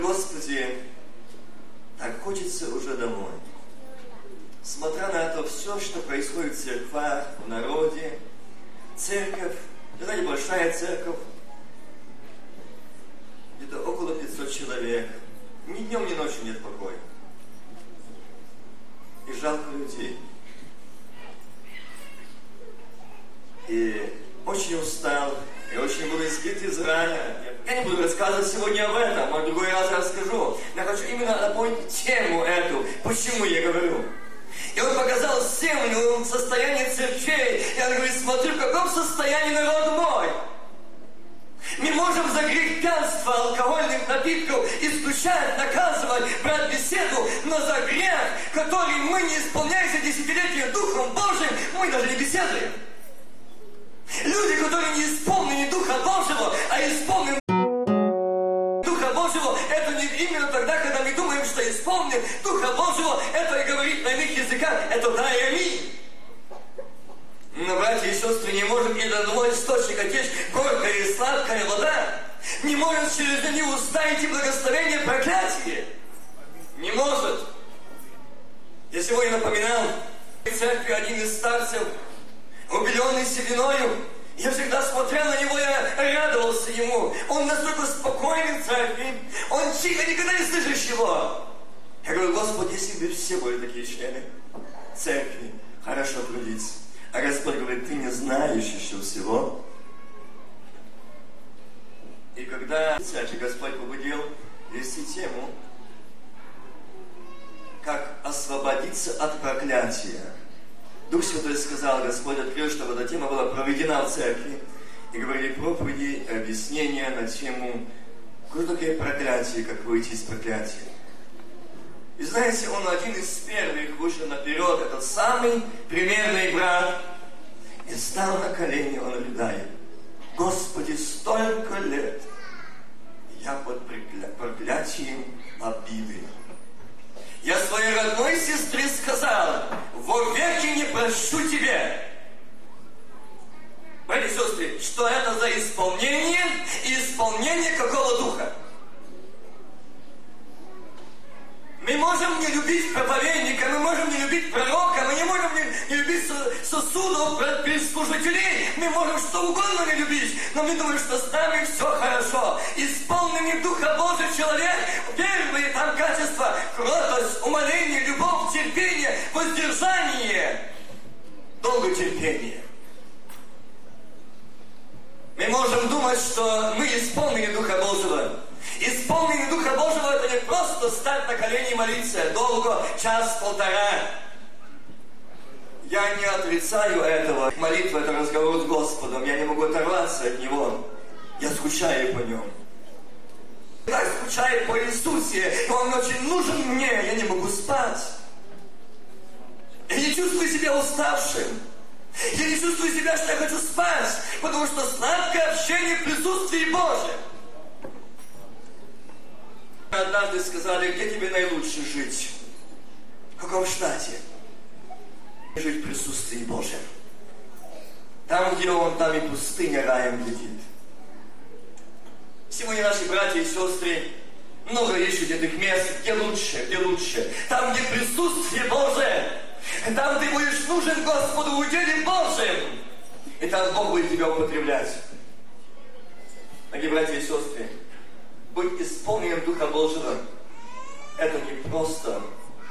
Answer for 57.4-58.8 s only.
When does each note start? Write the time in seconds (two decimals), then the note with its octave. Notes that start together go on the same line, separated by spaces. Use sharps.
57.49 F#3
57.59 B3
57.87 F#3 G#3